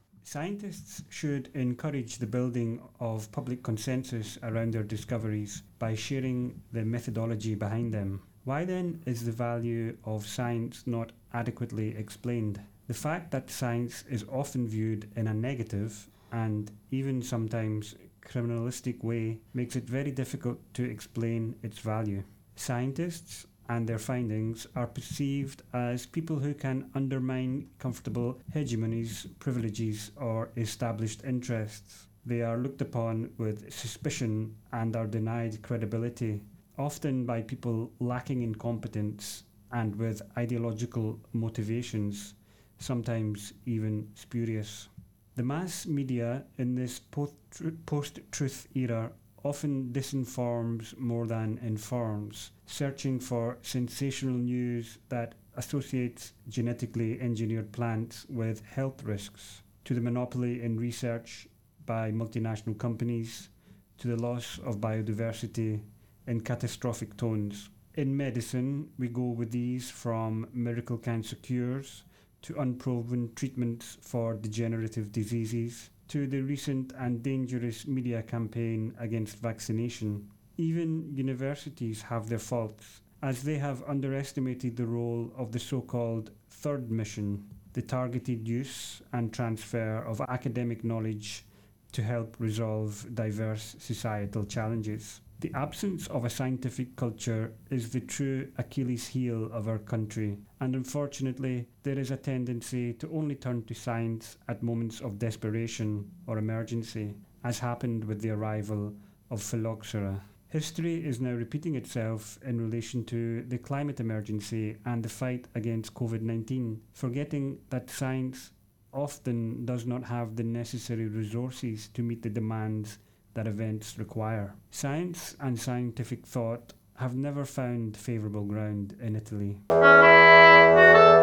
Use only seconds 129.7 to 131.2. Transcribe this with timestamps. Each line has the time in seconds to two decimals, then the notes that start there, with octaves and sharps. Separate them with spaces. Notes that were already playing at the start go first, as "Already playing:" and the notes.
Already playing: E2 E3
129.82 C#4
130.00 E4
130.75 F#4
130.93 A4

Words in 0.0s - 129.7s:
Scientists should encourage the building of public consensus around their discoveries by sharing the methodology behind them. Why then is the value of science not adequately explained? The fact that science is often viewed in a negative and even sometimes criminalistic way makes it very difficult to explain its value. Scientists and their findings are perceived as people who can undermine comfortable hegemonies, privileges, or established interests. They are looked upon with suspicion and are denied credibility, often by people lacking in competence and with ideological motivations, sometimes even spurious. The mass media in this post truth era often disinforms more than informs, searching for sensational news that associates genetically engineered plants with health risks, to the monopoly in research by multinational companies, to the loss of biodiversity in catastrophic tones. In medicine, we go with these from miracle cancer cures to unproven treatments for degenerative diseases, to the recent and dangerous media campaign against vaccination. Even universities have their faults, as they have underestimated the role of the so called third mission, the targeted use and transfer of academic knowledge to help resolve diverse societal challenges. The absence of a scientific culture is the true Achilles heel of our country, and unfortunately, there is a tendency to only turn to science at moments of desperation or emergency, as happened with the arrival of phylloxera. History is now repeating itself in relation to the climate emergency and the fight against COVID 19, forgetting that science often does not have the necessary resources to meet the demands that events require. Science and scientific thought have never found favourable ground in Italy.